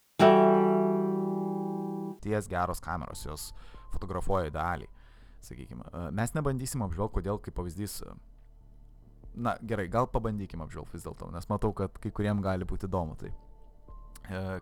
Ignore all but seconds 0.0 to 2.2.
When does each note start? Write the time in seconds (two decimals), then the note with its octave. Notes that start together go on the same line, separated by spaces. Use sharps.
0.19 E3 G3 F#4 A4 E5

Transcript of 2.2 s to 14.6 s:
ties geros kameros, jos fotografuoja idealiai. Sakykime, uh, mes nebandysim apžvelgti, kodėl, kaip pavyzdys, uh, na gerai, gal pabandykim apžvelgti vis dėlto, nes matau, kad kai kuriem gali būti įdomu. Tai uh,